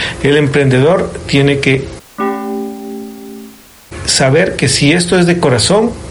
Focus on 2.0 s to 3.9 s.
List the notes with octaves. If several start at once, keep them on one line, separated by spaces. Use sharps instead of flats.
A3 C#4 G4 G5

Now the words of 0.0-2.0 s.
el emprendedor tiene que